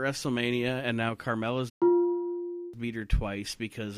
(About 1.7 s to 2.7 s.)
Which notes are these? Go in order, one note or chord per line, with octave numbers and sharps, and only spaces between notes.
F4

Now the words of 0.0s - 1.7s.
at WrestleMania, and now Carmella's